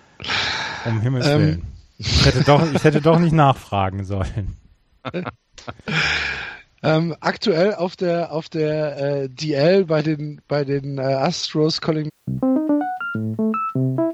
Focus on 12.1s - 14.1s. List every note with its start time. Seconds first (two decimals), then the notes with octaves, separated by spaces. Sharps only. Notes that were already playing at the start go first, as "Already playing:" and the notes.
12.27 C2
12.43 C4
12.56 D#4
12.69 D4
12.81 F#5
13.01 F6
13.15 A2
13.39 A3
13.54 E6
13.75 C3
13.98 E4